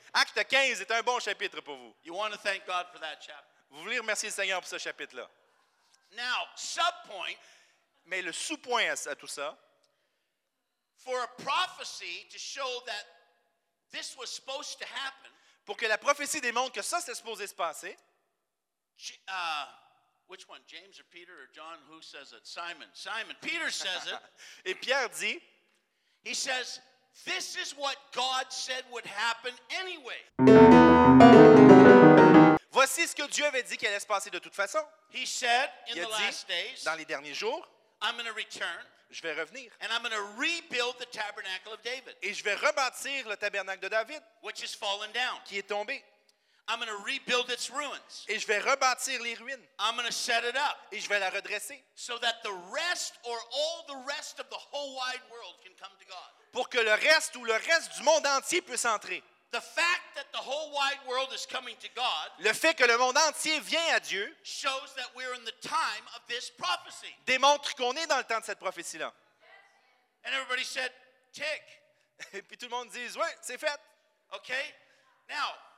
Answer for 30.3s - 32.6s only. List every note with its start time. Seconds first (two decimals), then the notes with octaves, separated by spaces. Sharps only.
30.39 C3
30.47 A3
30.55 E2
30.71 E3 B3
30.88 E2
31.04 C3
31.20 A#3 B3
31.33 A3
31.36 D#3
31.45 A3
31.53 C3 G#3
31.69 F#3 G3
31.79 G#3
31.85 G3 B3
32.02 D#3
32.17 F#3 A#3
32.34 D#3 E3